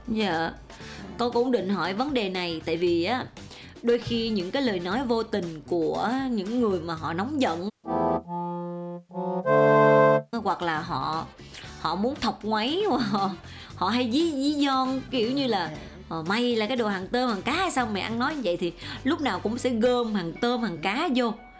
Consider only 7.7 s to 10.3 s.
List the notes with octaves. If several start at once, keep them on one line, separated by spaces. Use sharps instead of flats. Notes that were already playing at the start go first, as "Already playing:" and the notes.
E2 F3 A3 B3 E4 G4
F3
F3 F#3
D3 A3 C5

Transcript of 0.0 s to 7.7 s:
Dạ. Con cũng định hỏi vấn đề này tại vì á đôi khi những cái lời nói vô tình của những người mà họ nóng giận